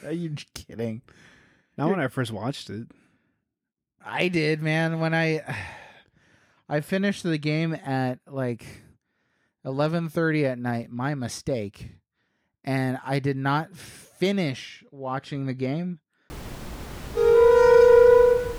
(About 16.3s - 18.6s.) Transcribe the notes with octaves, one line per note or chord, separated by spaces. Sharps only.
G#4 A#4
B4